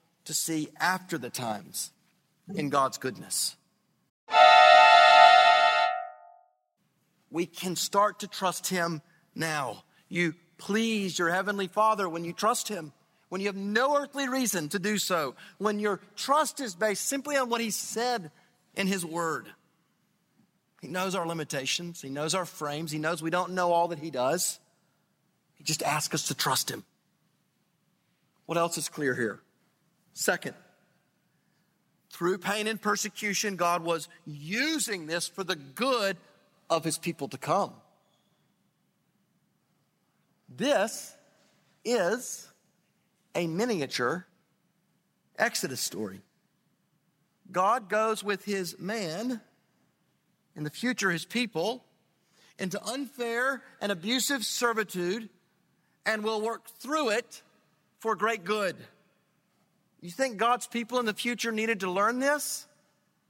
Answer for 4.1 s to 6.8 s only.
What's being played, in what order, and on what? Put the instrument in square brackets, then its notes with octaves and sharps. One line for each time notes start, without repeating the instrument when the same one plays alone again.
[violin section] D#5 F5 F#5 A5 E6